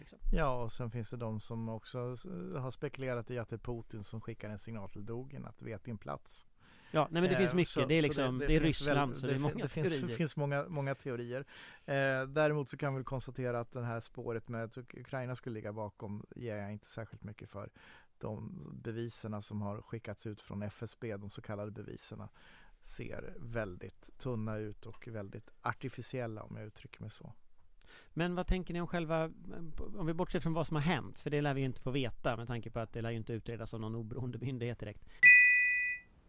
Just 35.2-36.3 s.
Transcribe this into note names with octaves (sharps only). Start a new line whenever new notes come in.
B6 D#7